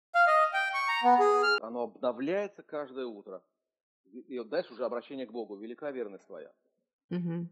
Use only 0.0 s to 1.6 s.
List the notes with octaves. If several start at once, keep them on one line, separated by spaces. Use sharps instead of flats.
F5
D#5
G5
C#6
A#5
B3
G#4
F6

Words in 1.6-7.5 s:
Оно обновляется каждое утро. И вот дальше уже обращение к Богу. Велика верность твоя. Угу.